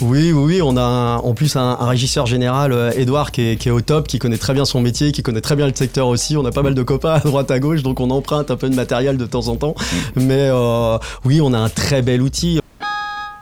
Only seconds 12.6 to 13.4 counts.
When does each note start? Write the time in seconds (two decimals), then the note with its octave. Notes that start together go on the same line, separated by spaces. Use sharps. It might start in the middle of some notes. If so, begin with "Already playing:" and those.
12.81 G#5 D#6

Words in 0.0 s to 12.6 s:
Oui, oui, oui. On a un, en plus un, un, régisseur général, Edouard, qui est, qui est, au top, qui connaît très bien son métier, qui connaît très bien le secteur aussi. On a pas mal de copains à droite à gauche, donc on emprunte un peu de matériel de temps en temps. Mmh. Mais euh, oui, on a un très bel outil.